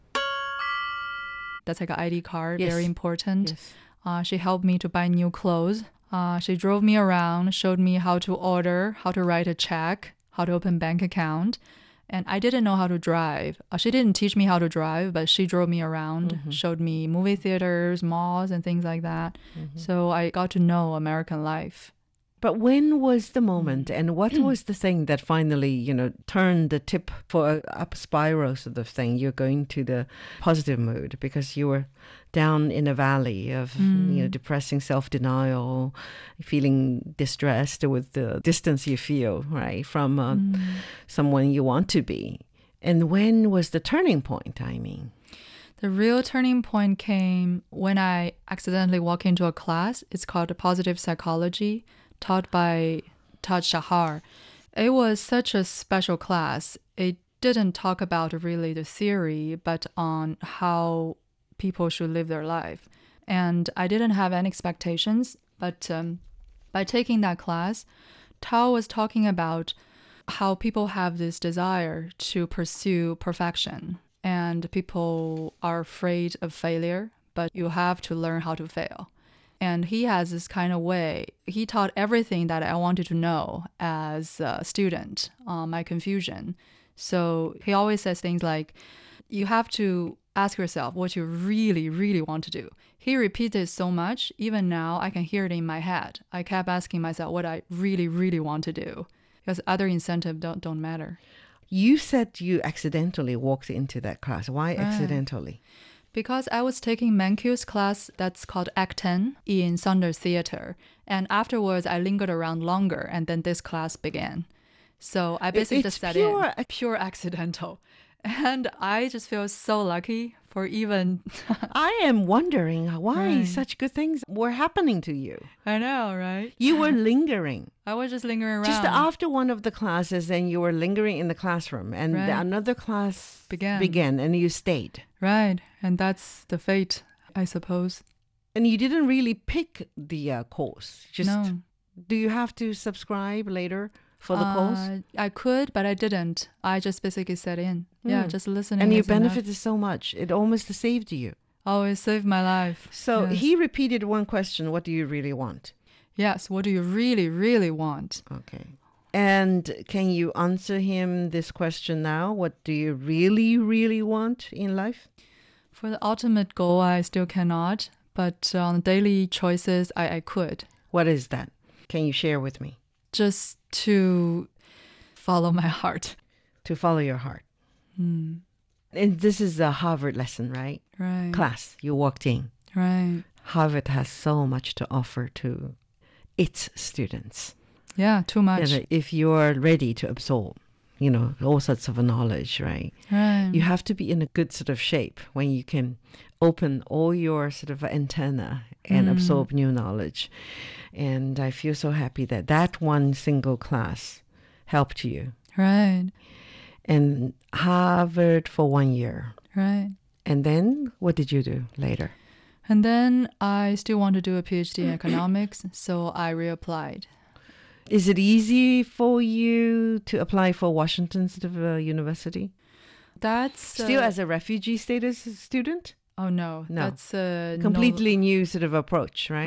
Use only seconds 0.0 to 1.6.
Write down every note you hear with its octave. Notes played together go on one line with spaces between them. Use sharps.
C#5 F6 F#7
D6 F6 B6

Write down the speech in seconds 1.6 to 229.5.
That's like an ID card, Yes. very important. Yes. Uh, she helped me to buy new clothes. Uh, she drove me around, showed me how to order, how to write a check, how to open bank account. And I didn't know how to drive. Uh, she didn't teach me how to drive, but she drove me around, showed me movie theaters, malls, and things like that. So I got to know American life. But when was the moment and what hmm. was the thing that finally, you know, turned the tip for a up spiral sort of thing? You're going to the positive mood because you were down in a valley of, you know, hmm. depressing self denial, feeling distressed with the distance you feel, right, from uh, hmm. someone you want to be. And when was the turning point? I mean, The real turning point came when I accidentally walked into a class. It's called Positive Psychology, taught by Tal Shahar. It was such a special class. It didn't talk about really the theory, but on how people should live their life. And I didn't have any expectations, but um, by taking that class, Tal was talking about how people have this desire to pursue perfection and people are afraid of failure, but you have to learn how to fail. And he has this kind of way. He taught everything that I wanted to know as a student, uh, my confusion. So he always says things like, you have to ask yourself what you really, really want to do. He repeated so much, even now I can hear it in my head. I kept asking myself what I really, really want to do because other incentives don't, don't matter. you said you accidentally walked into that class. Why accidentally? Because I was taking Mankiw's class that's called Ec 10 in Saunders Theatre. And afterwards, I lingered around longer, and then this class began. So I basically it's just sat pure in. Pure accidental. And I just feel so lucky for even. I am wondering why Right. such good things were happening to you. I know, right? You were lingering. I was just lingering around. Just after one of the classes, and you were lingering in the classroom, and Right. another class Began. began, and you stayed. Right. And that's the fate, I suppose. And you didn't really pick the uh, course. Just no. do you have to subscribe later for the course? Uh, I could, but I didn't. I just basically sat in. Yeah, Mm. just listening. And you is enough. benefited so much. It almost saved you. Oh, it saved my life. So Yes. he repeated one question What do you really want? Yes. What do you really, really want? Okay. And can you answer him this question now? What do you really, really want in life? For the ultimate goal, I still cannot, but on daily choices, I, I could. What is that? Can you share with me? Just to follow my heart. To follow your heart. Hmm. And this is a Harvard lesson, right? Right. Class, you walked in. Right. Harvard has so much to offer to its students. Yeah, too much. And if you're ready to absorb, you know, all sorts of knowledge, right? Right. You have to be in a good sort of shape when you can open all your sort of antenna and Mm. absorb new knowledge. And I feel so happy that that one single class helped you. right. And Harvard for one year. Right. And then what did you do later? And then I still want to do a PhD in economics, so I reapplied. Is it easy for you to apply for Washington State uh, University? That's Still uh, as a refugee status student? oh no, No. that's a Completely new sort of approach, right?